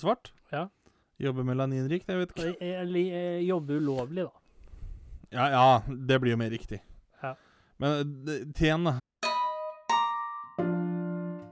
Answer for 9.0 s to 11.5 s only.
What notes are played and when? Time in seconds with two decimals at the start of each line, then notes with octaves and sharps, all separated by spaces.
9.23 D#5 B5
9.89 A#5 C6 D6
10.58 F3 D4 F4 D5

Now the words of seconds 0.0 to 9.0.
svart? Ja. Jobbe melaninrikt? Jeg vet ikke. Eller jeg, jeg jobber ulovlig, da. Ja, ja, det blir jo mer riktig. Ja. Men da,